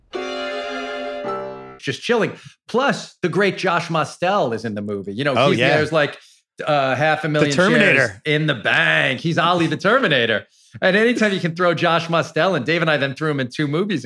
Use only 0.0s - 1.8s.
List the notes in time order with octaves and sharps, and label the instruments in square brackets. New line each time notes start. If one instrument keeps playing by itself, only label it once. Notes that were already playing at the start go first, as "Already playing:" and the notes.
[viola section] C4 G#4 F5 [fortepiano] F#4 [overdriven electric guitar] D5
[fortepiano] C2 G4 E6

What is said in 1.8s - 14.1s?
just chilling. Plus, the great Josh Mostel is in the movie. You know, Oh, he's yeah. there's like uh, half a million Terminator. shares in the bank. He's Ollie the Terminator. And anytime you can throw Josh Mostel, and Dave and I then threw him in two movies